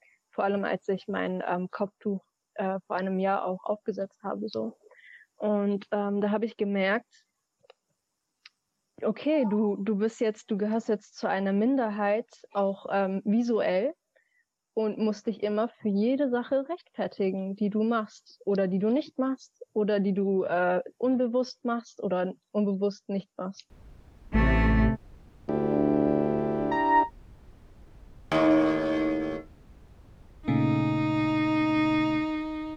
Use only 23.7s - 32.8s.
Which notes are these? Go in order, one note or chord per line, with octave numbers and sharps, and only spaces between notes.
A1 C3 A3
D2 D4 E4 G4
A#5
D#2 A2
A#2 C#3 A3 D#4